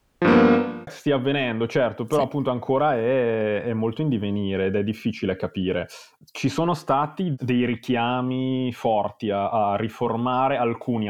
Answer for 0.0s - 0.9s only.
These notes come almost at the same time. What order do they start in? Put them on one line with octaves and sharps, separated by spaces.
F3 G2 A#3 B3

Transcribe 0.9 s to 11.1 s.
che stia avvenendo, certo, però sì. appunto ancora è, è, molto in divenire ed è difficile capire. Ci sono stati dei richiami forti a, a riformare alcuni